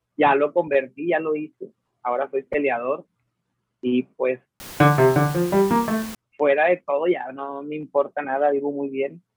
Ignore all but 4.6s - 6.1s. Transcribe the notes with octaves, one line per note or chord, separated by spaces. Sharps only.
D3
C3
D3
F3
G3
A#3
A3